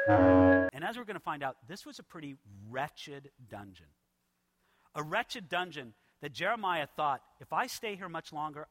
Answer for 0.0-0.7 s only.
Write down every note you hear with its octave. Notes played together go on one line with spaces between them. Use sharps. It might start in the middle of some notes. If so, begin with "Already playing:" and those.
Already playing: C#5
G#2
F#2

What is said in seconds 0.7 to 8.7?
And as we're going to find out, this was a pretty wretched dungeon. A wretched dungeon that Jeremiah thought, if I stay here much longer,